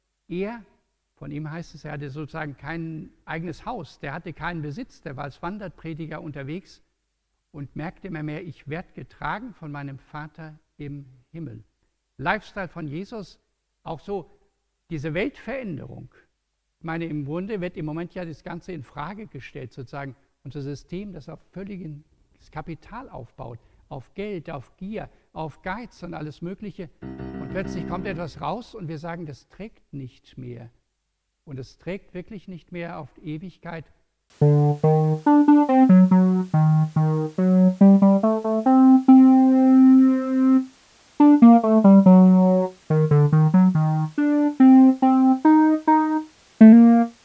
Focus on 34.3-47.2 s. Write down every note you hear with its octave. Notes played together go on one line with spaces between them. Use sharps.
D3
D#3
D4
D4
C4
F#3
F#3
D#3
D#3
F#3
G3
G3
A3
A3
C4
C4
D4
A#3
A3
G3
F#3
D#3
D3
D#3
F#3
D#3
D4
C4
C4
D#4
D#4
A3
A#3